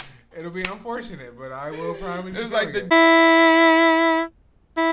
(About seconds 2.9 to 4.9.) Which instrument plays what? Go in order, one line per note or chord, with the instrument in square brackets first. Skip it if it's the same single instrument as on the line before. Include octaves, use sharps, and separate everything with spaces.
[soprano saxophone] E4
E4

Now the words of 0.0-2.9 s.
It'll be unfortunate, but I will probably. Be It's like the it.